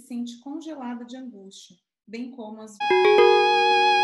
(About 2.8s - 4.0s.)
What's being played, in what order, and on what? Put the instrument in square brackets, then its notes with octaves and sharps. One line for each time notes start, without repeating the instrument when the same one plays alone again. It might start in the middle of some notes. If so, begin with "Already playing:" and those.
Already playing: [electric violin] G#5
[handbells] F#4
G#4
F#4 A#4